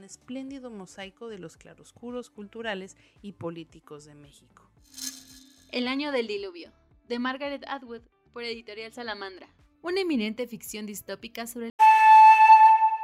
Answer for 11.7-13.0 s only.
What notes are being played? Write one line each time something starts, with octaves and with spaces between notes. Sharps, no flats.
A5